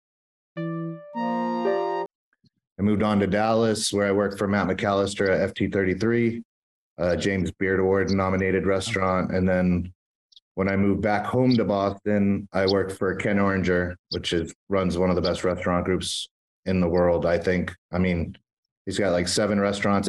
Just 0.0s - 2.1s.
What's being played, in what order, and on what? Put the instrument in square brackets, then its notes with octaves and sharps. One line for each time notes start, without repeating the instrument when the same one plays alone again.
[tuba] E3 [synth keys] D5
[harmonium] F3 A#5 [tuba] A#3
[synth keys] G4 D5